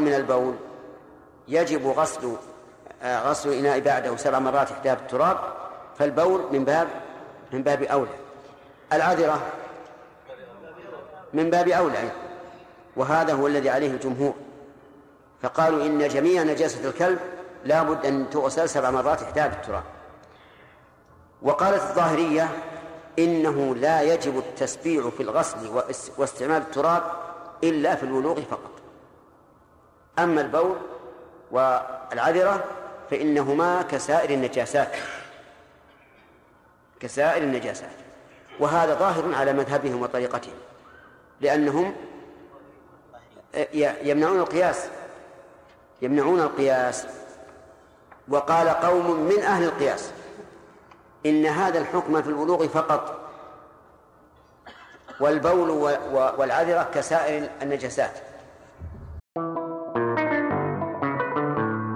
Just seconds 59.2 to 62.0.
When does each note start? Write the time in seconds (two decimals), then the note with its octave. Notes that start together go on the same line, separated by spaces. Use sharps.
59.36 E3
59.56 E4
59.95 A#2
60.17 D#4
60.31 D4
60.51 G1
60.81 E4
61.02 C#3
61.20 B4
61.36 D3
61.57 A2